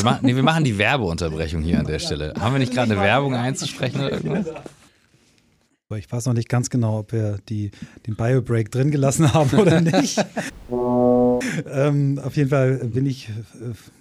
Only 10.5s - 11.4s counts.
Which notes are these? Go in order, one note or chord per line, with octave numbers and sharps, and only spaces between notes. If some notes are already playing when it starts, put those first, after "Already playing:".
B2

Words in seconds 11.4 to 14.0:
ähm, auf jeden Fall bin ich äh,